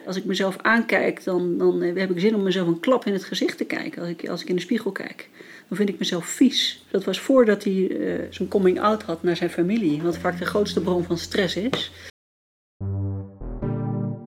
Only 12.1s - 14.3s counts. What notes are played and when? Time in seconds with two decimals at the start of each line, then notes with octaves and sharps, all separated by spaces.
12.81 G2
13.41 E1
13.62 A#2 D3 G3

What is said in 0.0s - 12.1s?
Als ik mezelf aankijk, dan, dan heb ik zin om mezelf een klap in het gezicht te kijken. Als ik, als ik in de spiegel kijk, dan vind ik mezelf vies. Dat was voordat hij uh, zijn coming-out had naar zijn familie. Wat vaak de grootste bron van stress is.